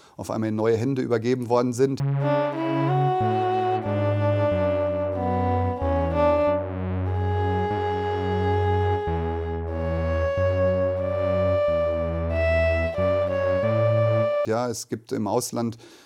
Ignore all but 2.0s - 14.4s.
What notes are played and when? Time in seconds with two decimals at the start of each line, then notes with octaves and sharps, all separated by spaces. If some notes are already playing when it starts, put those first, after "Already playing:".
Already playing: C#3
2.22 D4
2.55 E4
2.88 F#4
3.20 A2
3.85 G#2 D4
4.51 F#2
5.16 B3
5.81 E2 C#4
6.14 D4
6.47 F#2
7.12 G#4
7.70 G#2
7.77 F#2
9.07 E2
9.73 C#5
10.37 F#2
11.02 D5
11.68 E2
12.33 E5
12.97 F#2 D5
13.31 C#5
13.63 A2 D5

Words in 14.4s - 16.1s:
Ja, es gibt im Ausland